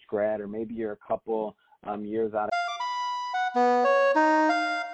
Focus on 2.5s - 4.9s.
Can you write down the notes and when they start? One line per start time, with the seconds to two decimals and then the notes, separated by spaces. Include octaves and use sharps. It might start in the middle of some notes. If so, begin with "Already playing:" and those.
2.52 F5
2.68 D6
2.80 B5
3.34 F#5
3.55 B3
3.84 C#5
4.15 D#4
4.49 F5